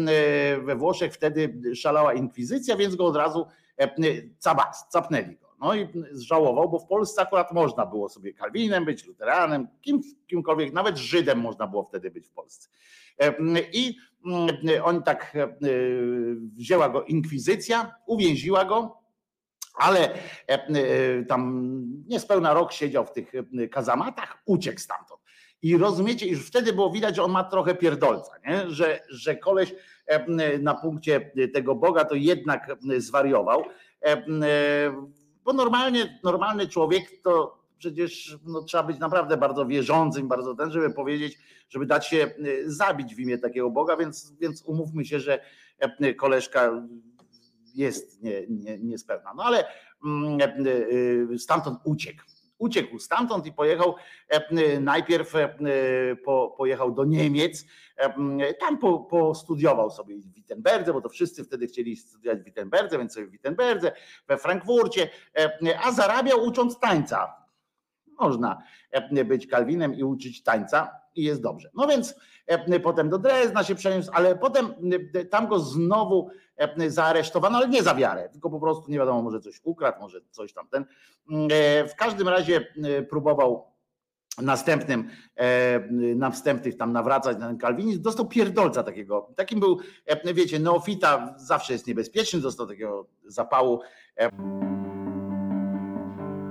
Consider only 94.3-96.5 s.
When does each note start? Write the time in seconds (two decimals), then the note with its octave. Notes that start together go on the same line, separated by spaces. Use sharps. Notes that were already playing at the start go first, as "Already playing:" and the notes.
Already playing: G2
94.39 G3 D4
94.62 G2
94.84 G3 D4
95.07 G2
95.29 G3 D4
95.51 G2
95.73 G3 D4
95.96 G2
96.18 D3 G3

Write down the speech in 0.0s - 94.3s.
we Włoszech wtedy szalała inkwizycja, więc go od razu cabas, capnęli go. No i zżałował, bo w Polsce akurat można było sobie kalwinem być, luteranem, kim, kimkolwiek, nawet Żydem można było wtedy być w Polsce. I on tak wzięła go inkwizycja, uwięziła go, ale e, e, tam niespełna rok siedział w tych e, kazamatach, uciekł stamtąd. I rozumiecie, już wtedy było widać, że on ma trochę pierdolca, nie? Że, że koleś na punkcie tego Boga to jednak zwariował. Bo normalnie, normalny człowiek to przecież no, trzeba być naprawdę bardzo wierzącym, bardzo ten, żeby powiedzieć, żeby dać się zabić w imię takiego Boga, więc, więc umówmy się, że koleżka jest nie, nie, niespełna. No ale mm, e, e, stamtąd uciekł. Uciekł stamtąd i pojechał e, najpierw po, pojechał do Niemiec, tam po, postudiował sobie w Wittenberdze, bo to wszyscy wtedy chcieli studiować w Wittenberdze, więc sobie w Wittenberdze, we Frankfurcie, a zarabiał ucząc tańca. Można być Kalwinem i uczyć tańca i jest dobrze. No więc potem do Drezna się przeniósł, ale potem tam go znowu zaaresztowano, ale nie za wiarę, tylko po prostu nie wiadomo, może coś ukradł, może coś tam ten. W każdym razie próbował następnym, na wstępnych tam nawracać na ten kalwinizm, dostał pierdolca takiego. Takim był, wiecie, neofita zawsze jest niebezpieczny, dostał takiego zapału